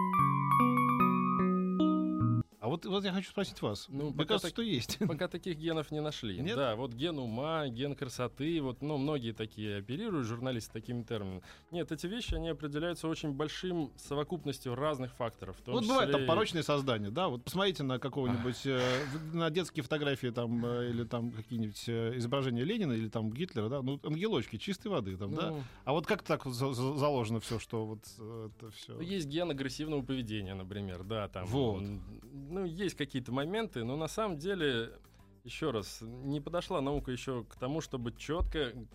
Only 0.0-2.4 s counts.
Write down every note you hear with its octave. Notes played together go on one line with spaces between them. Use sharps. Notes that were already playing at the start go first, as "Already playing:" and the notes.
Already playing: F#3 B5 C6
D6
C#3 C#6
C#6
B3 D6
C#6
D6
F#3 D#6
F#3
D#4
A#2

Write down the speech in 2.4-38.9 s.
А вот, вот я хочу спросить вас. Ну, Мне пока кажется, так- что есть. Пока таких генов не нашли. Нет? Да, вот ген ума, ген красоты, вот, ну, многие такие оперируют, журналисты, такими терминами. Нет, эти вещи, они определяются очень большим совокупностью разных факторов. Вот бывает там числе порочные создания, да, вот посмотрите на какого-нибудь, э, на детские фотографии там, э, или там какие-нибудь э, изображения Ленина или там Гитлера, да, ну, ангелочки чистой воды там, да. Ну, А вот как так за- за- заложено все, что вот это все? Ну, Есть ген агрессивного поведения, например, да, там. Вот. Ну, есть какие-то моменты, но на самом деле, еще раз, не подошла наука еще к тому, чтобы четко